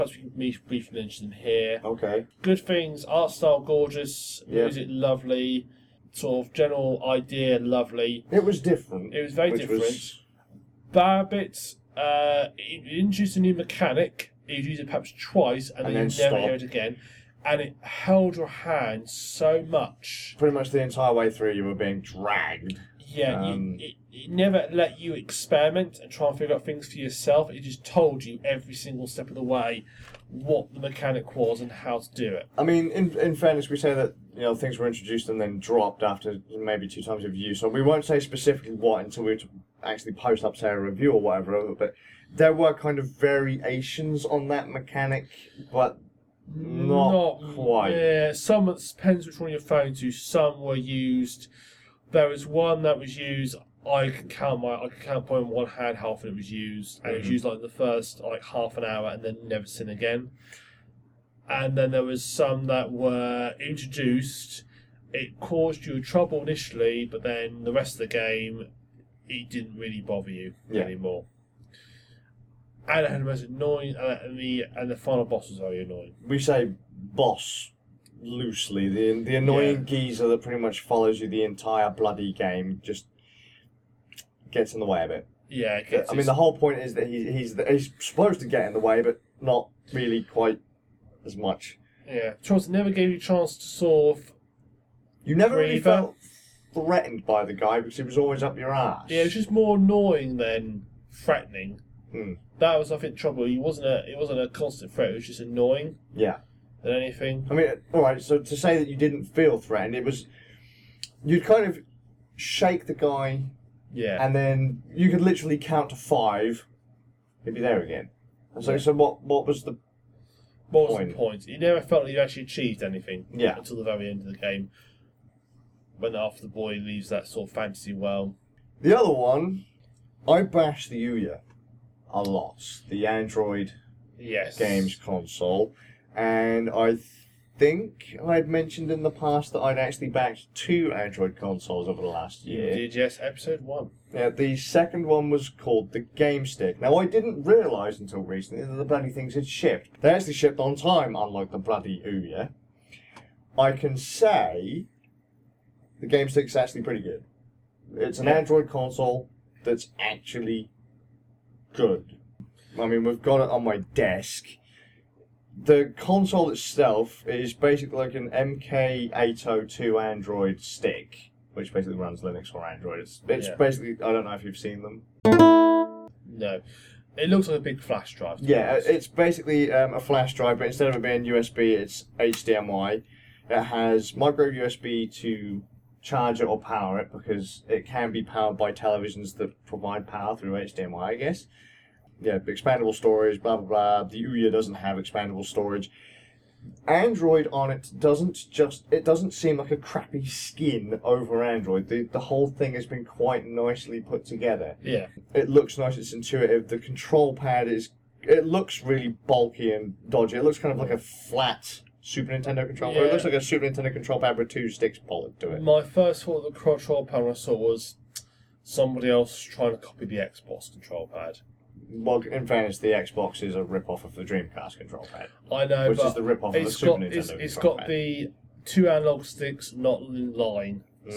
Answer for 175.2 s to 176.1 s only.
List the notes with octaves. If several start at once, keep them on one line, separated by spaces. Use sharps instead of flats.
A3
F4
E4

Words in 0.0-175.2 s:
Perhaps we can brief- briefly mention them here. Okay. good things, art style gorgeous, Yeah. music lovely, sort of general idea lovely. It was different. It was very which different. was- Bad bits, uh, introduced a new mechanic. You use it perhaps twice, and, And then, then never hear it again. And it held your hand so much. pretty much the entire way through, you were being dragged. Yeah, Um, you, it, it never let you experiment and try and figure out things for yourself. It just told you every single step of the way what the mechanic was and how to do it. I mean, in, in fairness, we say that you know things were introduced and then dropped after maybe two times of use. So we won't say specifically what until we actually post up, say, a review or whatever. But there were kind of variations on that mechanic, but not, quite. Yeah, some depends which one you're referring to. Some were used. There was one that was used. I can count my I can count one hand how often it was used, and it was Mhm. used like the first like half an hour, and then never seen again. And then there was some that were introduced. It caused you trouble initially, but then the rest of the game, it didn't really bother you Yeah. anymore. And it had the most annoying, uh, and the and the final boss was very annoying. We say boss loosely. The the annoying Yeah. geezer that pretty much follows you the entire bloody game just gets in the way of it. Yeah, it gets I mean, the whole point is that he, he's he's supposed to get in the way, but not really quite as much. yeah. Charles never gave you a chance to sort of. You never really Breather. felt threatened by the guy because he was always up your ass. Yeah, it was just more annoying than threatening. Hmm. That was, I think, trouble. He wasn't a. It wasn't a constant threat. It was just annoying yeah. Than anything. I mean, all right. So to say that you didn't feel threatened, it was you'd kind of shake the guy, Yeah. and then you could literally count to five. He'd be there again. And so, so what? What was the? what was point. the point? You never felt like you actually achieved anything. Yeah. Until the very end of the game, when after the boy leaves that sort of fantasy world. The other one, I bashed the Ouya a lot. The Android Yes. games console, and I think I'd mentioned in the past that I'd actually backed two Android consoles over the last You year. did yes. Episode one. Yeah, the second one was called the Game Stick. Now I didn't realise until recently that the bloody things had shipped. They actually shipped on time, unlike the bloody Ouya. I can say the Game Stick's actually pretty good. It's an Yeah. Android console that's actually good. I mean, we've got it on my desk. The console itself is basically like an MK802 Android stick, which basically runs Linux or Android. It's, it's Yeah. basically I don't know if you've seen them.